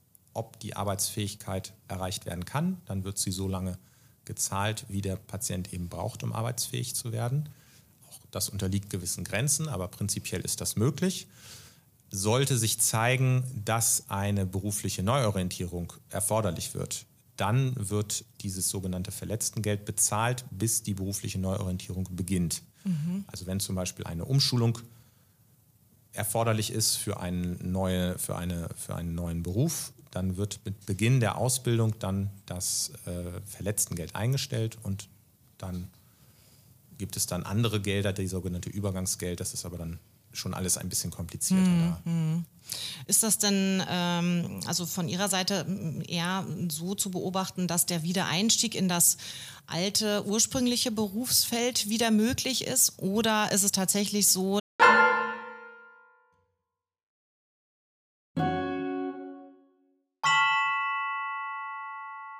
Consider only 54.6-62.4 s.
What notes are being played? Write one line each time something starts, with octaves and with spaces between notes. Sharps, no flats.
A#4 B4 A5 C6 F6
C#4 F#4
A5 C#6 F6 B6 E7 F#7